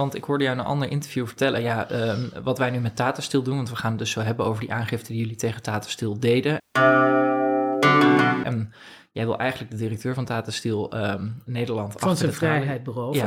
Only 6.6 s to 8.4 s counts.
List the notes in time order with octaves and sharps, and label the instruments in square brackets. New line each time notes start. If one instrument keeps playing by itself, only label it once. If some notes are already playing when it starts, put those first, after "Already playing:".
[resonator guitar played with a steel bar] C3 [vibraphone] D4 G4 C5 E5
[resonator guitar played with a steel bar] D3 [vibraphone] F#3 C4 F#4
[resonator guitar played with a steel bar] B2
B2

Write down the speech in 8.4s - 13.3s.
En Jij wil eigenlijk de directeur van Tata Steel um, Nederland van zijn vrijheid beroven.